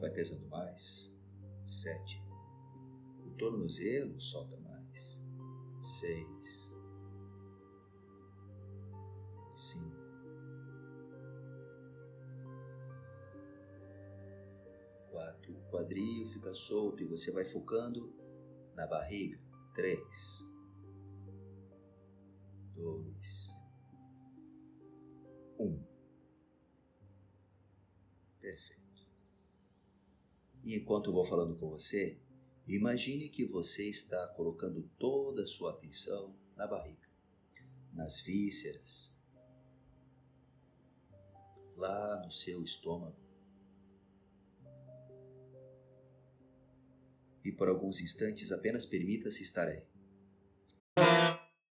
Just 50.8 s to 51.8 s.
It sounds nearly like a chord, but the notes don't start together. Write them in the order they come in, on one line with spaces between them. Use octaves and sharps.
F3 E3 A#3